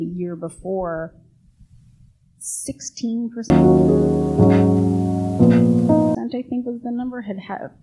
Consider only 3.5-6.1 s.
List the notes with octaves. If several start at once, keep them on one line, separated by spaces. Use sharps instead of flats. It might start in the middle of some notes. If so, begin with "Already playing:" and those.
Already playing: D#2 D#3 F#3 C#4 F4
F#4
G#4
G#2 F#3 C#4 G#4
A#2 F3 B3
D#4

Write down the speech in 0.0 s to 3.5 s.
the year before 16%,